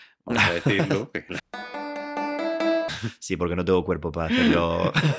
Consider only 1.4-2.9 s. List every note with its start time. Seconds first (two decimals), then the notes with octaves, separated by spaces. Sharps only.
1.54 B3
1.74 D4
1.96 D4
2.17 D4
2.39 E4
2.60 E4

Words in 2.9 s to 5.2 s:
sí, porque no tengo cuerpo para hacerlo,